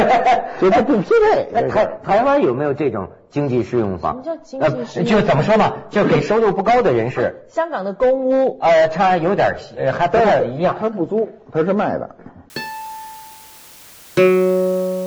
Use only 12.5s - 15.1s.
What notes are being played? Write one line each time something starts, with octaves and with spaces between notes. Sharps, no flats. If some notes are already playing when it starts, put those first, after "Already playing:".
A5
F#3